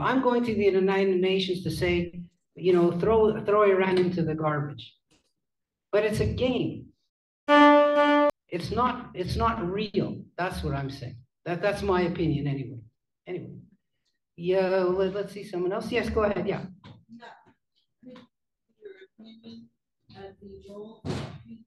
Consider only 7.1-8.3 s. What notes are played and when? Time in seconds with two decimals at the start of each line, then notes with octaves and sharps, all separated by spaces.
7.49 D4
7.96 D4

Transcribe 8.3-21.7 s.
It's not it's not real. That's what I'm saying. That that's my opinion anyway. Anyway. Yeah, let, let's see someone else. Yes, go ahead. Yeah. Yeah.